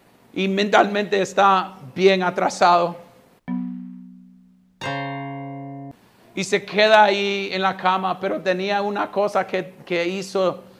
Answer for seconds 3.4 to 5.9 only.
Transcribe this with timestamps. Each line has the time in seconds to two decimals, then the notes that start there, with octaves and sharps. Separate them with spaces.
3.48 F#3 B3
4.81 C#3 C5 A#5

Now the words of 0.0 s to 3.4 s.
y mentalmente está bien atrasado